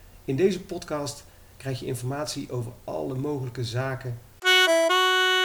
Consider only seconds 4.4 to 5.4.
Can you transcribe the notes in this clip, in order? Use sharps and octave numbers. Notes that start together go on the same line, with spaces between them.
F#4
E4
F#4